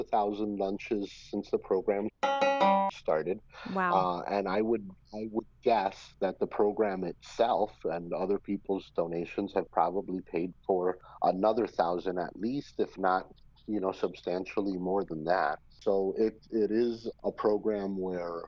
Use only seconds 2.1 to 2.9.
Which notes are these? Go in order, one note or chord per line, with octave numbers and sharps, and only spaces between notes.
C#4
C#4
G3